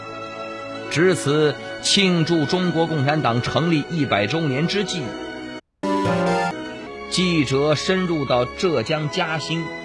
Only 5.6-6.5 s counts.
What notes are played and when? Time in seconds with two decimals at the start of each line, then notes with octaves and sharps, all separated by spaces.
5.83 G3 D4 F#4 B5
6.05 F3 G4 C#5 G5
6.26 A#4 F5 G5 A5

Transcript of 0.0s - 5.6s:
值此庆祝中国共产党成立一百周年之际，